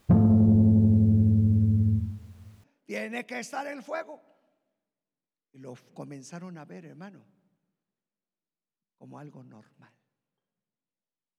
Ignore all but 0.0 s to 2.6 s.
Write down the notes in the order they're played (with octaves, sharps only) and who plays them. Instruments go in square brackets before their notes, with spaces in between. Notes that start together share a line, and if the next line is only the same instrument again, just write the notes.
[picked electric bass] F2 G#2 F3 A3